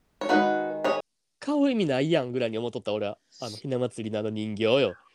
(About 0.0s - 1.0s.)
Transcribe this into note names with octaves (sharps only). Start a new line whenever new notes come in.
C#5
D#3 G#3 D#4 F#4 B4
G#4 C#5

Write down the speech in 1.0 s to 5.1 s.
買う意味ないやんぐらいに思っとった俺は。あのひな祭りのあの人形よ。